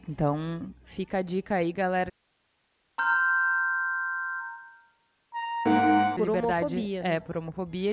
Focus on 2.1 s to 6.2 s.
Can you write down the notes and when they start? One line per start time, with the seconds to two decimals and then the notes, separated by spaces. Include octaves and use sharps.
2.98 A#5 C6 F6 G6
5.34 A#5
5.65 G#2 A#3 F#5